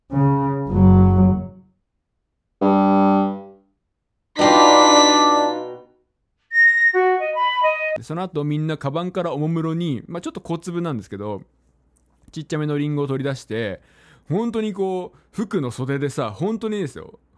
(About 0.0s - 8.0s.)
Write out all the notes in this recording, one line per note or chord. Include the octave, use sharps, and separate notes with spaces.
C#3
F#1 F#3
G2
B2 D4 D#4 F4 G5 A#5 B6
A#6
F#4
D#5
B5
D#5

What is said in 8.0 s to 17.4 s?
で、その後みんなカバンからおもむろに、まあちょっと小粒なんですけど、ちっちゃめのリンゴを取り出して、本当にこう、服の袖でさ、本当にですよ。